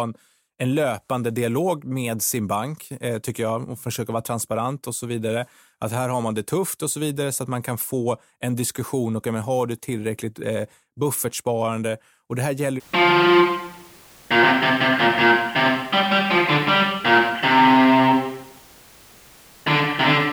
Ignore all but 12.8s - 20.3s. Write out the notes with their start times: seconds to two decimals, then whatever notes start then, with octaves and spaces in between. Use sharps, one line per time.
12.94 F3
14.31 A#2
14.43 C3
14.62 C3
14.81 C3
15.00 A#2
15.18 A#2
15.56 C3
15.93 G3
16.12 G3
16.31 F3
16.49 D3
16.68 G3
17.05 A#2
17.43 C3
19.67 D3
19.99 C3
20.05 D3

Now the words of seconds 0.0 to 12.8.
en, en löpande dialog med sin bank, eh, tycker jag, och försöka vara transparent och så vidare. Att här har man det tufft och så vidare så att man kan få en diskussion och men, har du tillräckligt eh, buffertsparande? Och det här gäller